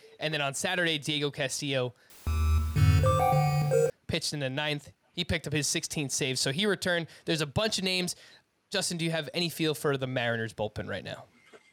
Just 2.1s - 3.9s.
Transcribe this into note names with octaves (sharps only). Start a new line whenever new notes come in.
D#2
F2 G#2 D3
C5 D6
F#5 G5
D3
A#4 C5